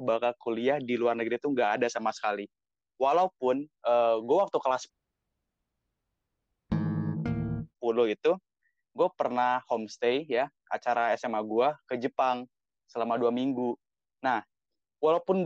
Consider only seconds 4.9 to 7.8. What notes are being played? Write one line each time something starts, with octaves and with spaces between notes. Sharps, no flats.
G#2 D#3 E3 A3
D1 A2 A#3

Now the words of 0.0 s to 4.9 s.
bakal kuliah di luar negeri itu gak ada sama sekali. Walaupun eh, gue waktu kelas